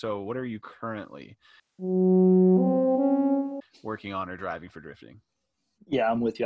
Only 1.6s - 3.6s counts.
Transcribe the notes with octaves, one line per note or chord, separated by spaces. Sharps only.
F#3
C4
C#4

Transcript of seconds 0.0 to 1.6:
So what are you currently